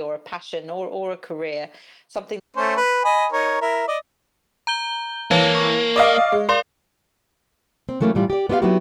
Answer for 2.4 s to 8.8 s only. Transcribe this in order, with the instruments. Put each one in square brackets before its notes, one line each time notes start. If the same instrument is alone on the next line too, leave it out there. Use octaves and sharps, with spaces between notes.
[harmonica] A3 C#4 C5
B4
D#5 G#5 B5
D#4 A#4 C#5
E4 A#4 E5
D5 D#5
[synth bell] A#5 G6 G7
[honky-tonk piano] E3 [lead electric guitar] A#3 [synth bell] C#5 F5 A5
[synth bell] C#6
[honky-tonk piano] D5 D#5 F5
G#3
[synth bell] A#4 D5 F5 [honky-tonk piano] C6
[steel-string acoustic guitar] C4
E3 F#3 A3 A#3 C#4
A2 E3 G3 F4
G4 D5
B3 F4 G4 E5 F5
F#3 B3 D#4 E4 F#4 G4